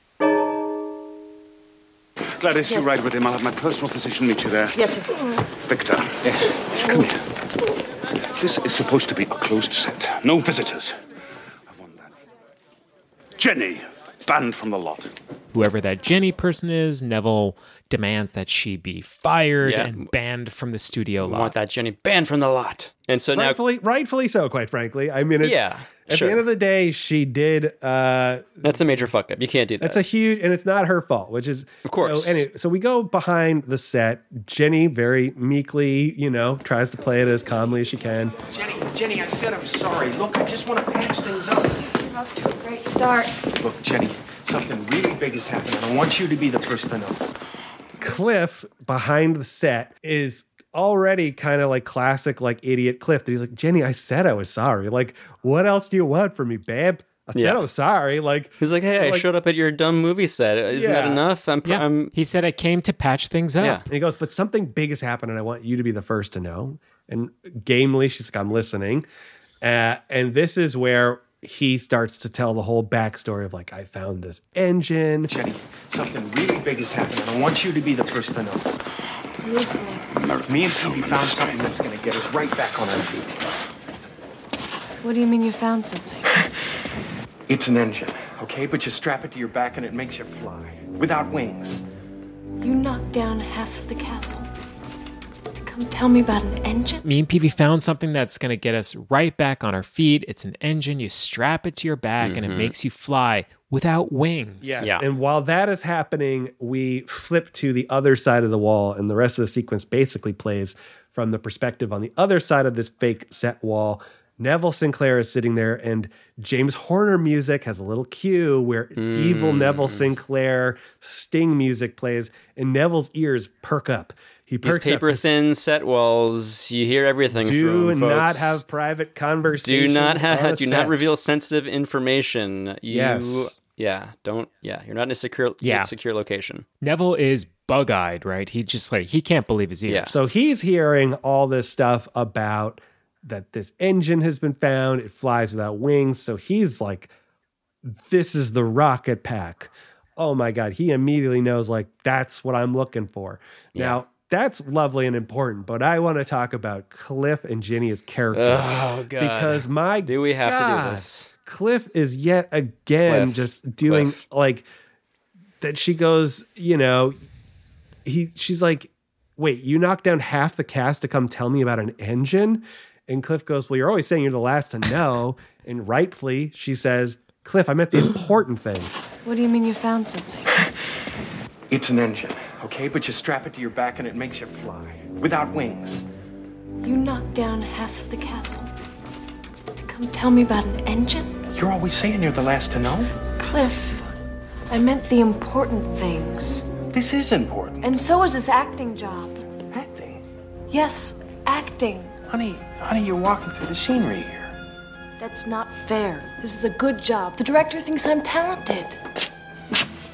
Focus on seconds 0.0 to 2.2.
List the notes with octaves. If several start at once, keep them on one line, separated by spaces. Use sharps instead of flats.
D#4 G#4 C#5 D#5 A5 A#5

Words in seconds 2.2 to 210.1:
Gladys, you ride with him. I'll have my personal physician meet you there. Yes, sir. Victor. Yes. Come here. This is supposed to be a closed set. No visitors. I want that. Jenny, banned from the lot. whoever that Jenny person is. Neville demands that she be fired Yeah. and banned from the studio We lot. want that Jenny banned from the lot. And so now, rightfully, rightfully so, quite frankly. I mean, it's, Yeah, At sure. the end of the day, she did. uh that's a major fuck up. You can't do that. That's a huge, and it's not her fault, which is Of course. So, anyway, so we go behind the set. Jenny very meekly, you know, tries to play it as calmly as she can. Jenny, Jenny, I said I'm sorry. Look, I just want to patch things up. You're off to a great start. Look, Jenny, something really big is happening. I want you to be the first to know. Cliff behind the set is already kind of like classic, like idiot Cliff. That he's like, Jenny, I said I was sorry. Like, what else do you want from me, babe? I said Yeah. I'm sorry. Like, He's like, hey, I showed up at your dumb movie set. Isn't that enough? I'm, Yeah. I'm he said I came to patch things up. Yeah. And he goes, but something big has happened, and I want you to be the first to know. And gamely, she's like, I'm listening. Uh, and this is where he starts to tell the whole backstory of like, I found this engine. Jenny, something really big is happening. I want you to be the first to know. I'm listening. Me and Peevy found something that's going to get us right back on our feet. What do you mean you found something? It's an engine, okay? But you strap it to your back and it makes you fly without wings. You knocked down half of the castle to come tell me about an engine? Me and Peevy found something that's going to get us right back on our feet. It's an engine. You strap it to your back and it Mhm. makes you fly without wings. Yes. And while that is happening, we flip to the other side of the wall, and the rest of the sequence basically plays from the perspective on the other side of this fake set wall. Neville Sinclair is sitting there, and James Horner music has a little cue where evil Neville Sinclair sting music plays, and Neville's ears perk up. He these perks up. paper thin set walls. You hear everything. Do from not folks. have private conversations. Do conversations. not have. a Do not reveal sensitive information. You, Yes. Yeah. Don't. Yeah. You're not in a secure. Yeah. Secure location. Neville is bug eyed, right? He just like, he can't believe his ears. Yeah. So he's hearing all this stuff about that this engine has been found. It flies without wings. So he's like, this is the rocket pack. Oh my God. He immediately knows, like, that's what I'm looking for. Now, that's lovely and important, but I want to talk about Cliff and Jenny as characters. Oh, God. Because my Do we have to do this? Cliff is yet again Cliff. just doing Cliff. like that she goes, you know, he she's like, wait, you knocked down half the cast to come tell me about an engine? And Cliff goes, Well, you're always saying you're the last to know. and rightfully, she says, Cliff, I meant the important things. What do you mean you found something? It's an engine, okay? But you strap it to your back and it makes you fly without wings. You knocked down half of the castle to come tell me about an engine? You're always saying you're the last to know. Cliff, I meant the important things. This is important. And so is this acting job. Acting? Yes, acting. Honey, honey, you're walking through the scenery here. That's not fair. This is a good job. The director thinks I'm talented.